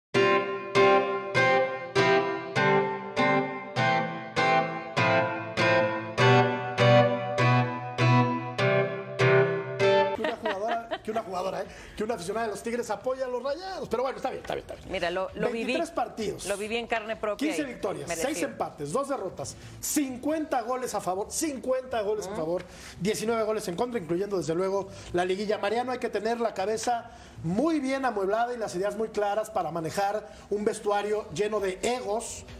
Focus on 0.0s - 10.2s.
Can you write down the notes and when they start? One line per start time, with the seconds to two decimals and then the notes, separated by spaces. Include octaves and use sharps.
0.14 G3 C4 F4
0.75 G3 C4 F4
1.35 F3 C4 E4 G4
1.96 F3 C4 E4 G4
2.56 D3 G3 C4
3.17 D3 G3 C4
3.76 E3 A3 C4 G4
4.36 E3 A3 C4 G4
4.97 A2 F3 C4 E4
5.57 A2 F3 C4 E4
6.18 B2 G3 B3 D4
6.78 B2 G3 B3 D4
7.38 B2 B3 E4
7.98 B2 B3 E4
8.58 C3 E3 G3
9.19 C3 E3 G3
9.80 G3 D4 A4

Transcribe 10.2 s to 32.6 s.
Que una jugadora, que una jugadora, ¿eh? que una aficionada de los Tigres apoya a los rayados. Pero bueno, está bien, está bien, está bien. Mira, lo, lo viví. partidos. Lo viví en carne propia. 15 victorias, 6 empates, 2 derrotas, 50 goles a favor, 50 goles a favor, 19 goles en contra, incluyendo desde luego la liguilla. Mariano, hay que tener la cabeza muy bien amueblada y las ideas muy claras para manejar un vestuario lleno de egos.